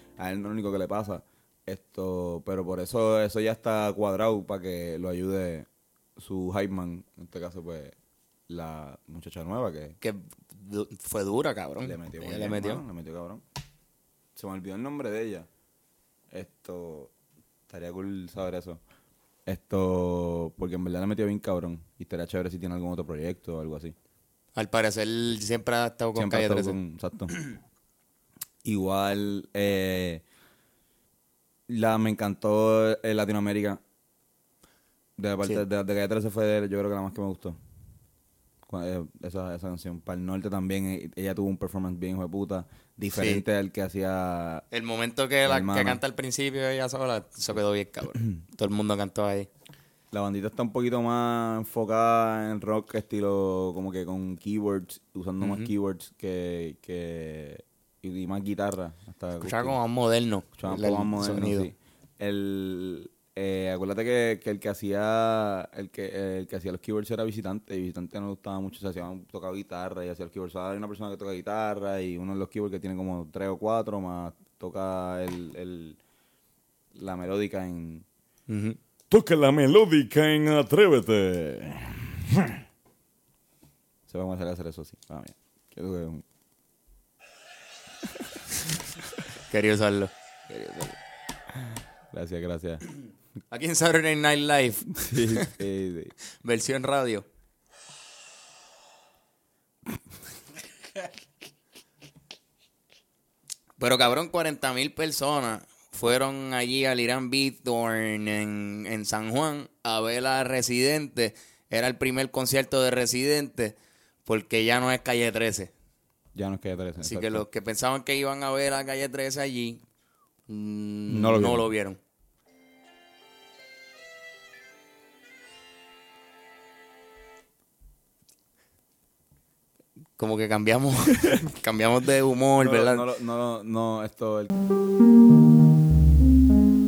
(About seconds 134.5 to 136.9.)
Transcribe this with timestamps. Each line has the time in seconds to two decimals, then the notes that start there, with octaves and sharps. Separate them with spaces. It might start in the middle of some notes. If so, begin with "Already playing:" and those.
Already playing: G3
134.70 G4
134.99 A#3
135.29 D#3
135.59 D#3
135.90 C#2
136.19 C4
136.49 G#3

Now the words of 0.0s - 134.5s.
A él no es lo único que le pasa. Esto, pero por eso eso ya está cuadrado para que lo ayude su hype man, en este caso pues la muchacha nueva que Que du- fue dura, cabrón. le metió, Ella le metió. mano, le metió cabrón. Se me olvidó el nombre de ella. Esto. Estaría cool saber eso. Esto. Porque en verdad le metió bien cabrón. Y estaría chévere si tiene algún otro proyecto o algo así. Al parecer siempre ha estado con Siempre Calle estado 13. con- exacto. Igual. Eh, la, me encantó eh, Latinoamérica. De la parte Sí. de, de Calle 13 fue yo creo que la más que me gustó. Eh, Esa, esa canción. Para el norte también, eh, ella tuvo un performance bien hijo de puta, diferente al que hacía El momento que, la, que canta al principio ella sola, eso quedó bien, cabrón. Todo el mundo cantó ahí. La bandita está un poquito más enfocada en rock, estilo como que con keywords, usando más keywords que, que y, y más guitarra. Hasta Escuchaba como más moderno. Escuchaba un poco más moderno, sonido. sí. El, eh, acuérdate que, que el que hacía el que, el que hacía los keywords era visitante y visitante no le gustaba mucho, se hacía tocaba guitarra y hacía los keywords. Ahora hay una persona que toca guitarra y uno de los keywords que tiene como tres o cuatro más toca el, el la melódica en Ujú. Toca la melódica en Atrévete. Se vamos a hacer hacer eso, sí. Ah, mira. Qué duro. Quería usarlo. Gracias, gracias. Aquí en Saturday Night Live, Sí, sí, sí. versión radio. Pero cabrón, 40 mil personas fueron allí al Irán Beathorn en, en San Juan a ver a Residente. Era el primer concierto de Residente porque ya no es Calle 13. Ya nos queda tres. Así exacto. que los que pensaban que iban a ver a Calle 13 allí, mm, No lo no lo vieron. Como que cambiamos, cambiamos de humor, no, ¿verdad? No, no, no, no, esto, el